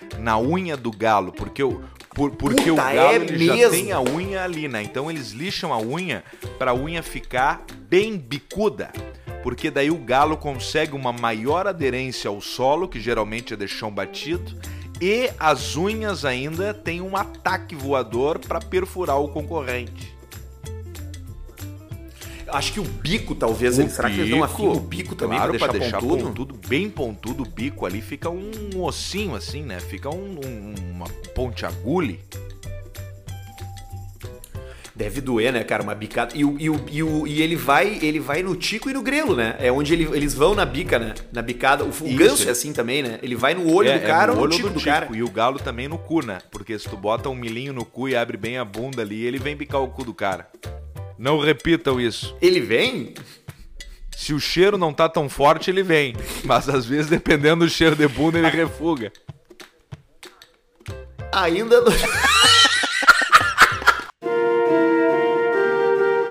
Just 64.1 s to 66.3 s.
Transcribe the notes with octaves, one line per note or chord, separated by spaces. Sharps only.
F4 A#4
E4
F4
G4
G4 A#4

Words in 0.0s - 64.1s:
na unha do galo, porque o por- porque o Puta, galo é ele já tem a unha ali, né? Então eles lixam a unha pra unha ficar bem bicuda. Porque daí o galo consegue uma maior aderência ao solo, que geralmente é de chão batido, e as unhas ainda têm um ataque voador pra perfurar o concorrente. Acho que o bico, talvez. O eles, será que eles não afiam o bico também claro, pra deixar, pontudo? pontudo, bem pontudo o bico ali, fica um ossinho assim, né? Fica um, um- uma ponte agulha. Deve doer, né, cara? Uma bicada. E, o, e, o, e, o- e ele vai ele vai no tico e no grelo, né? É onde ele- eles vão na bica, né? Na bicada. O, o ganso é assim também, né? Ele vai no olho É, do cara é no ou no tico do do tico. cara. E o galo também no cu, né? Porque se tu bota um milhinho no cu e abre bem a bunda ali, ele vem bicar o cu do cara. Não repitam isso. Ele vem? Se o cheiro não tá tão forte, ele vem. Mas às vezes, dependendo do cheiro de bunda, ele refuga. Ainda no...